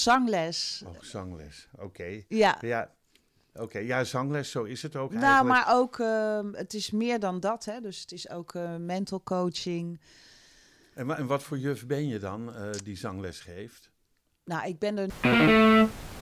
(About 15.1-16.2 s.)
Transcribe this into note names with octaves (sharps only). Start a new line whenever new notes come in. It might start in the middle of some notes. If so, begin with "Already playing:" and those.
B2
A#3
D#3
A3